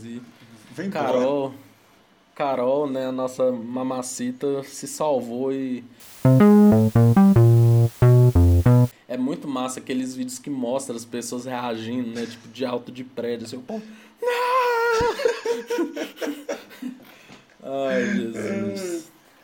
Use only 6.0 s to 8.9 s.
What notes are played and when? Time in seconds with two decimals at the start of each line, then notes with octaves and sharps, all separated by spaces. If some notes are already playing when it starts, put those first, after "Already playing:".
6.25 C3
6.40 G#3
6.72 A2
6.95 A#2
7.16 G3
7.36 A#2
8.02 B2
8.35 F2
8.66 B2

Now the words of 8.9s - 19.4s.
é muito massa aqueles vídeos que mostram as pessoas reagindo, né, tipo de alto de prédio, assim, o povo, Ai, Jesus.